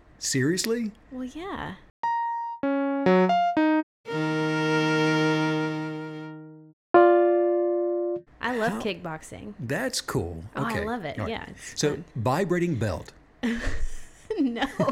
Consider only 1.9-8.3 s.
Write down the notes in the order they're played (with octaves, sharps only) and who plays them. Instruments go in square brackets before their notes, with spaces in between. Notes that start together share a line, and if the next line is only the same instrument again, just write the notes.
[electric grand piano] A#5
C#4
F#3
F5
D#4
[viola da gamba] D#3 A#4
[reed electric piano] F4 D5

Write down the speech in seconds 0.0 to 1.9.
Seriously? Well, yeah.